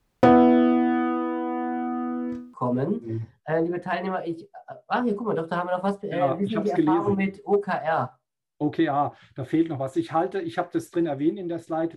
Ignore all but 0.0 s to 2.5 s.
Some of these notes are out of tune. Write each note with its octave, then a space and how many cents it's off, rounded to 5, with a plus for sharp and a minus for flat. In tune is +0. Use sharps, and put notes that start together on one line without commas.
B3 +0 E4 +0